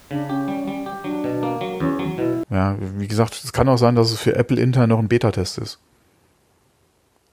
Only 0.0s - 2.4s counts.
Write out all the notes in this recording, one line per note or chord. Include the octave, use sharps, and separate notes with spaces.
C#3 D4
C#4 G4
G3
G3
G4
F#3 D4
B2
A#3
F#3
E2 C#4
F#3
B2 E4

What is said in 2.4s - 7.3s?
Ja, wie gesagt, es kann auch sein, dass es für Apple intern noch ein Beta-Test ist.